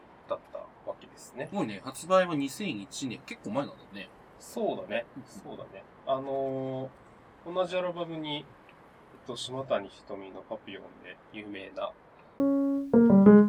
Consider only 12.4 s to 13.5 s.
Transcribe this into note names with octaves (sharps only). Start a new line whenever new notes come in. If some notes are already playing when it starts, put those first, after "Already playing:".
Already playing: C#4
A#3
G3
G#3